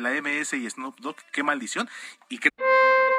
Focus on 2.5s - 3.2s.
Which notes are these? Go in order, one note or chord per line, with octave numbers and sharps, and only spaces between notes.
C5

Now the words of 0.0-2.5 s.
la MS y Snoop Dogg, qué maldición. ¿Y qué